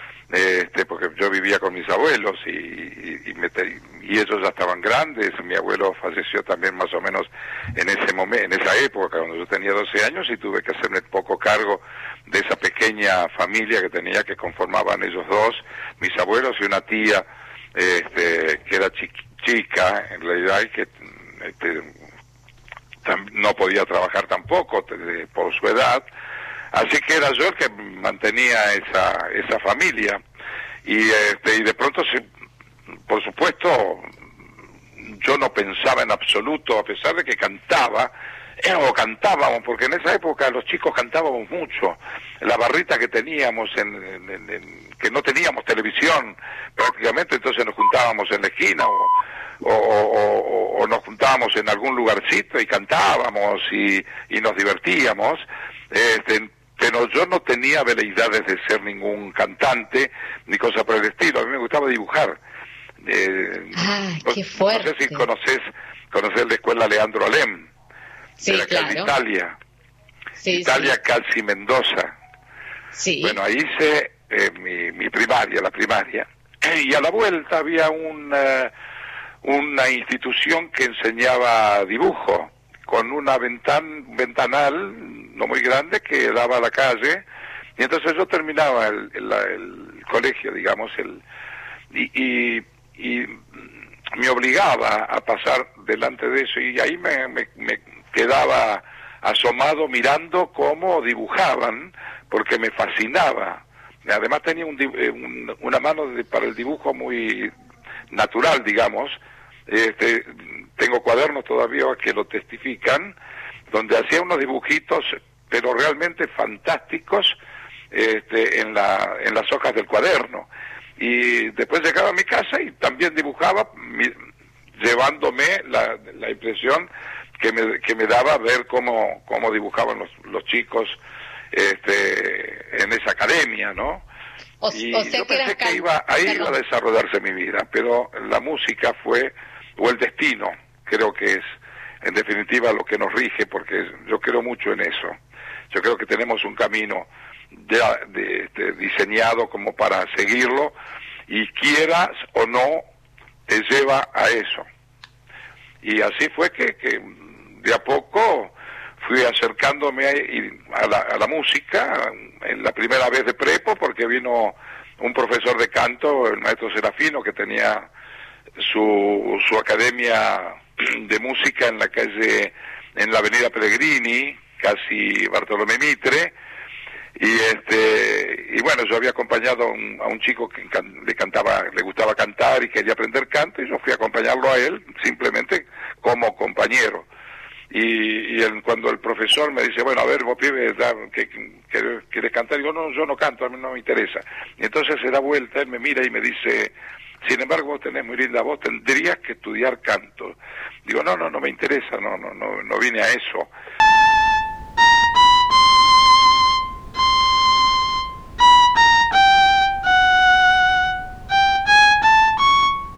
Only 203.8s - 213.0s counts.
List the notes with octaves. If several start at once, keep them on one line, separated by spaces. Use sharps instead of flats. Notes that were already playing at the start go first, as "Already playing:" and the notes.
Already playing: A5
A#5
B5
C6
C6
B5
A#5
G5
F#5
G5
G#5
A5
C#6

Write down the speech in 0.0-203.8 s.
este, porque yo vivía con mis abuelos y, y, y me y ellos ya estaban grandes, mi abuelo falleció también más o menos en ese momento, en esa época, cuando yo tenía 12 años y tuve que hacerme poco cargo de esa pequeña familia que tenía que conformaban ellos dos, mis abuelos y una tía este, que era chi- chica en realidad que este, no podía trabajar tampoco por su edad, así que era yo el que mantenía esa, esa familia. Y, este, y de pronto, por supuesto, yo no pensaba en absoluto, a pesar de que cantaba, eh, o cantábamos, porque en esa época los chicos cantábamos mucho, la barrita que teníamos, en, en- en- en- que no teníamos televisión prácticamente, entonces nos juntábamos en la esquina o, o- o- o- o nos juntábamos en algún lugarcito y cantábamos y, y nos divertíamos, este, pero yo no tenía veleidades de ser ningún cantante ni cosa por el estilo, a mí me gustaba dibujar. Eh, Ah, no- qué No fuerte. sé si conoces, conoces la escuela Leandro Alem, Sí, de la calle claro. Italia, Sí, Italia sí. Calci Mendoza. Sí. Bueno, ahí hice eh, mi, mi primaria, la primaria, y a la vuelta había una, una institución que enseñaba dibujo, con una ventan, ventanal no muy grande que daba a la calle, y entonces yo terminaba el, el- colegio, digamos, el, y, y, y me obligaba a pasar delante de eso y ahí me, me, me quedaba asomado mirando cómo dibujaban porque me fascinaba. Además tenía un, eh, un- una mano de- para el dibujo muy natural, digamos. Este, tengo cuadernos todavía que lo testifican, donde hacía unos dibujitos, pero realmente fantásticos, este, en, la, en las hojas del cuaderno. Y después llegaba a mi casa y también dibujaba, mi- llevándome la, la impresión que me, que me daba ver cómo, cómo dibujaban los, los chicos este, en esa academia, ¿no? O, y o sea yo que pensé que iba, ahí Perdón. iba a desarrollarse mi vida, pero la música fue, o el destino, creo que es en definitiva lo que nos rige, porque yo creo mucho en eso. Yo creo que tenemos un camino ya de- de- diseñado como para seguirlo y quieras o no, te lleva a eso. Y así fue que, que de a poco fui acercándome a, la, a la música, en la primera vez de prepo, porque vino un profesor de canto, el maestro Serafino, que tenía su, su academia de música en la calle, en la avenida Pellegrini, casi Bartolomé Mitre, y este y bueno yo había acompañado a un, a un chico que can- le cantaba le gustaba cantar y quería aprender canto y yo fui a acompañarlo a él simplemente como compañero y, y el- cuando el profesor me dice bueno a ver vos pibe querés cantar digo no yo no canto a mí no me interesa. Y entonces se da vuelta él me mira y me dice sin embargo vos tenés muy linda voz tendrías que estudiar canto. Digo no no no me interesa no no no no vine a eso.